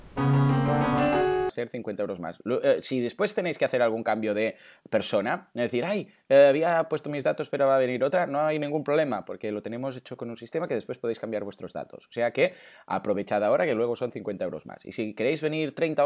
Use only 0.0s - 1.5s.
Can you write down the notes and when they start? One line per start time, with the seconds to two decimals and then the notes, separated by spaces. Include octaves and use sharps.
0.17 C#3 B3 C#4
0.33 B3 C#4
0.49 A#3 C4
0.65 D3 A#3 C4
0.81 B3 C#4
0.97 C4 D4
1.13 F#4 G#4